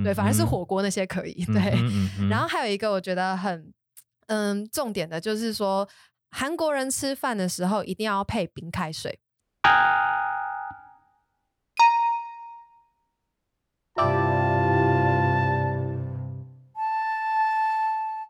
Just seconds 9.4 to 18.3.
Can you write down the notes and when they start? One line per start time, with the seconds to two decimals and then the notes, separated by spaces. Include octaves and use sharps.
9.64 G5 G#5 A#5 D#6 F6 F#6
11.77 A#5 D#7
13.98 G2 C3 E4 F4 G4 D5 A5
16.76 A5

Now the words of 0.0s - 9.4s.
对，嗯反而是火锅那些可以。嗯对，然后还有一个我觉得很嗯重点的就是说，韩国人吃饭的时候一定要配冰开水，